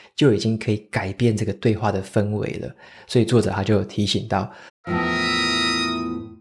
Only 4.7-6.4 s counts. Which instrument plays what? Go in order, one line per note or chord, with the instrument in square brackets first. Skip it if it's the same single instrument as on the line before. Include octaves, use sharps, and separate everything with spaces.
[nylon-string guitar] E2 A2 F3 [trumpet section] A#4 E5 [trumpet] D#6